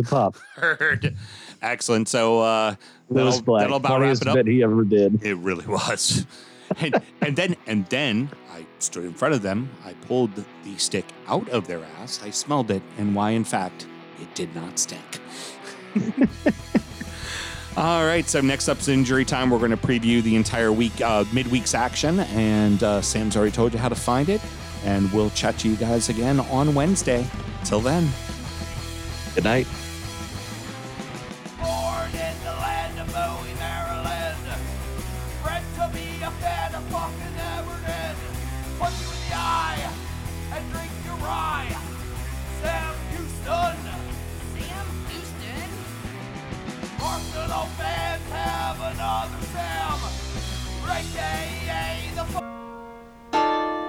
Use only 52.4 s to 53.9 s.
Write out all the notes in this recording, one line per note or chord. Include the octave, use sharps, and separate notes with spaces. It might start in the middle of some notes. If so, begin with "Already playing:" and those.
Already playing: A#3 C#5 F5
D#4 F4 A4 D5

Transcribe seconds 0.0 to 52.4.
a pop. heard. Excellent. So uh, Lewis that'll, Black, that'll about wrap it up. bit he ever did. It really was. And, and then and then I stood in front of them. I pulled the stick out of their ass. I smelled it, and why, in fact, it did not stink. All right. So next up's injury time. We're going to preview the entire week, uh, midweek's action, and uh, Sam's already told you how to find it. And we'll chat to you guys again on Wednesday. Till then. Good night. The